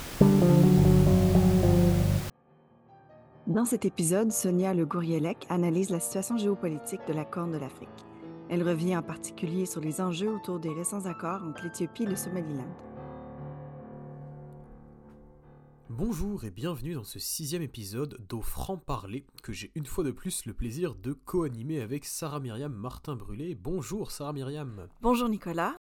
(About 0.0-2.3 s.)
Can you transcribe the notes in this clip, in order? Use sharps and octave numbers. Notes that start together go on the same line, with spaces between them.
D3 G3
F3
D3
F#3
G1
F#3
F2 F#3
G1 F#3
G1 F3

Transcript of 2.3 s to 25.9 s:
Dans cet épisode, Sonia Le Gourielec analyse la situation géopolitique de la Corne de l'Afrique. Elle revient en particulier sur les enjeux autour des récents accords entre l'Éthiopie et le Somaliland. Bonjour et bienvenue dans ce sixième épisode d'Au franc-parler que j'ai une fois de plus le plaisir de co-animer avec Sarah Myriam Martin-Brûlé. Bonjour Sarah Myriam. Bonjour Nicolas.